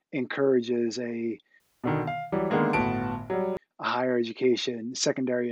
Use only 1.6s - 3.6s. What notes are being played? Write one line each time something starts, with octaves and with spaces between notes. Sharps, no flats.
B2 D3 D#3
F5
E3 F#3 G3
D3 D#3 G#3 A#3 B3
G1 A2 B3 F#4 A5 D7
F#3 G3